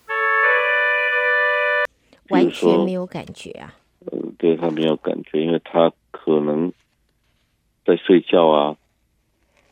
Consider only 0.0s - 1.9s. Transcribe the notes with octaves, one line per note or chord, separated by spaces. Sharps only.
A4 C#5
B4 D5
B4 D5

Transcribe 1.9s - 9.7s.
完全没有感觉啊？呃，对，他没有感觉，因为他可能在睡觉啊。